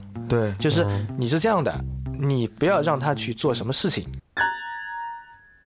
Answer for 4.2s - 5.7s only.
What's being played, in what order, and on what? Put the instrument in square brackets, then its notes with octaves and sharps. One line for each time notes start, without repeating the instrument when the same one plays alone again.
[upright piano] A#5 F#6 G#6 A6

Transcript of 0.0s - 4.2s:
对，就是你是这样的，你不要让他去做什么事情。